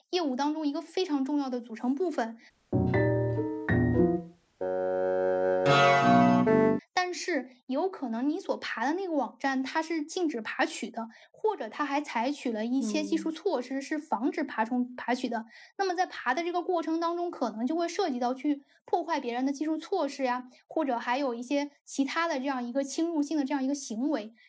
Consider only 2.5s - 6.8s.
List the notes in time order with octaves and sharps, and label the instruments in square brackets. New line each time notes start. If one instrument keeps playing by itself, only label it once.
[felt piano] F1 B1 F#2
D#1 D#4 G4 D5 A6 B6
D#4 A4
A#1 E2 A#6
F3 E4 F4 B4
[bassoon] F#2
[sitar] C#3 A3
[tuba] B1
[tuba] G1 [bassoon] A3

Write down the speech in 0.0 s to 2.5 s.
业务当中一个非常重要的组成部分。